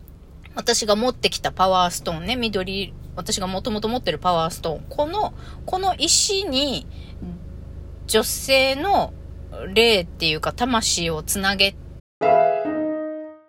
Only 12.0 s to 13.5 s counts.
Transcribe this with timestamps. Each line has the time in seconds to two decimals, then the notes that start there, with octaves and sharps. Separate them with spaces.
12.21 G#4 B4 E5 F5
12.65 D#4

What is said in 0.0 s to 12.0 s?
私が持ってきたパワーストーンね、緑、私がもともと持ってるパワーストーン、この、この石に、女性の霊っていうか魂をつなげ